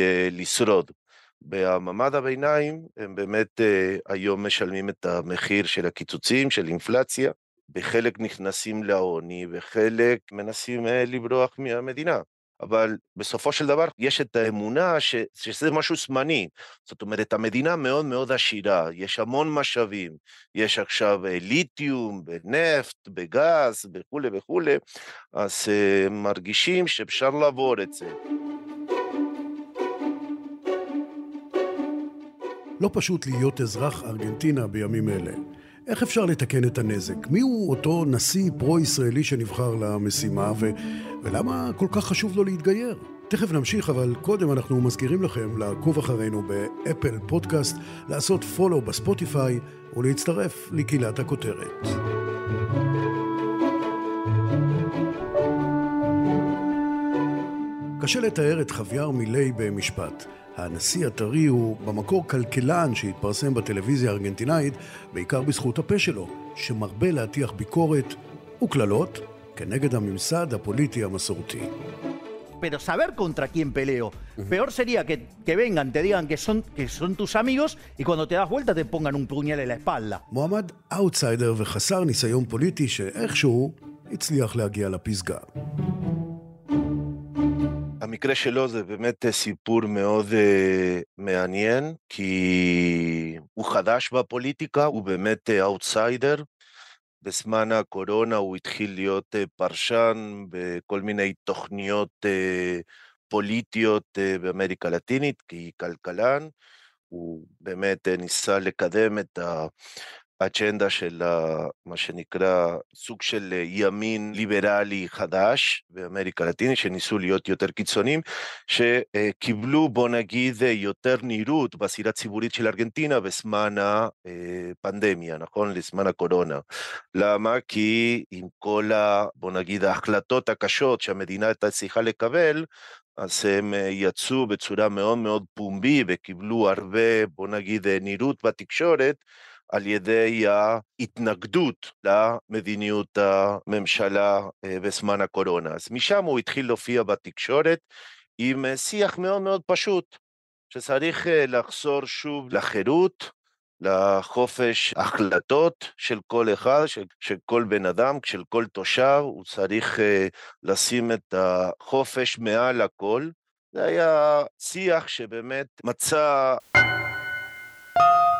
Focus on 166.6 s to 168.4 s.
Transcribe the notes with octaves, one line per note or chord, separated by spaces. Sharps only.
F#6 C7
F5 D#6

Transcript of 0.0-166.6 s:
uh, לשרוד. במעמד הביניים הם באמת uh, היום משלמים את המחיר של הקיצוצים, של אינפלציה, בחלק נכנסים לעוני וחלק מנסים לברוח מהמדינה. אבל בסופו של דבר יש את האמונה ש, שזה משהו זמני. זאת אומרת, המדינה מאוד מאוד עשירה, יש המון משאבים, יש עכשיו אה, ליתיום, בנפט, בגז וכולי וכולי, אז uh, מרגישים שאפשר לעבור את זה. לא פשוט להיות אזרח ארגנטינה בימים אלה. איך אפשר לתקן את הנזק? מי הוא אותו נשיא פרו-ישראלי שנבחר למשימה, ו... ולמה כל כך חשוב לו להתגייר? תכף נמשיך, אבל קודם אנחנו מזכירים לכם לעקוב אחרינו באפל פודקאסט, לעשות פולו בספוטיפיי ולהצטרף לקהילת הכותרת. קשה לתאר את חוויאר מילי במשפט. הנשיא הטרי הוא במקור כלכלן שהתפרסם בטלוויזיה הארגנטינאית, בעיקר בזכות הפה שלו, שמרבה להטיח ביקורת וקללות כנגד הממסד הפוליטי המסורתי. pero saber contra quién peleo. Peor sería que, que vengan, te digan que son, que son tus amigos y cuando te das vuelta te pongan un puñal en la espalda. מועמד אאוטסיידר וחסר ניסיון פוליטי שאיכשהו הצליח להגיע לפסגה. המקרה שלו זה באמת אה, סיפור מאוד אה, מעניין, כי הוא חדש בפוליטיקה, הוא באמת אאוטסיידר. אה, בזמן הקורונה הוא התחיל להיות uh, פרשן בכל מיני תוכניות uh, פוליטיות uh, באמריקה הלטינית, כי כלכלן. הוא באמת ניסה לקדם את אג'נדה של מה שנקרא סוג של ימין ליברלי חדש באמריקה הלטינית שניסו להיות יותר קיצוניים שקיבלו בוא נגיד יותר נראות בסירה הציבורית של ארגנטינה בזמן הפנדמיה נכון? לזמן הקורונה. למה? כי עם כל ה, בוא נגיד ההחלטות הקשות שהמדינה הייתה צריכה לקבל אז הם יצאו בצורה מאוד מאוד פומבי וקיבלו הרבה בוא נגיד נראות בתקשורת על ידי ההתנגדות למדיניות הממשלה אה, בזמן הקורונה. אז משם הוא התחיל להופיע בתקשורת עם אה, שיח מאוד מאוד פשוט, שצריך אה, לחזור שוב לחירות, לחופש החלטות של כל אחד, של, של כל בן אדם, של כל תושב, הוא צריך לשים את החופש מעל הכל. זה היה שיח שבאמת מצא,